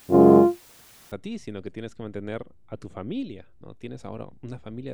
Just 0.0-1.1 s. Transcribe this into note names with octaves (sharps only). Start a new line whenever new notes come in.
F#2 C#3 G#3 F4